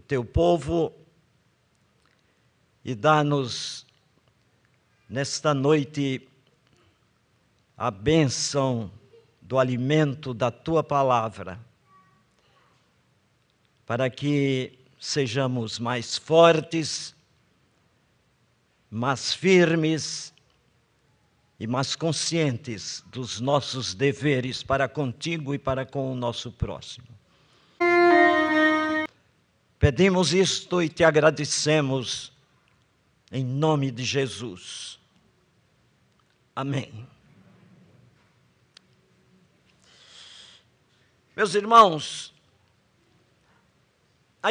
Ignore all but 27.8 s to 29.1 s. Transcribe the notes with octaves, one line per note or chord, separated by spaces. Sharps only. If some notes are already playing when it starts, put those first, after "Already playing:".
Already playing: F4
D#4
D#4